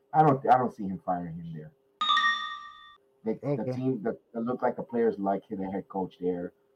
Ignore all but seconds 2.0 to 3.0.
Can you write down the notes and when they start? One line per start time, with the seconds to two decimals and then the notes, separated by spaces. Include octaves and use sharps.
2.01 D#6
2.09 D6
2.17 A#6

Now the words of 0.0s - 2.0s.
I don't I don't see him firing him there.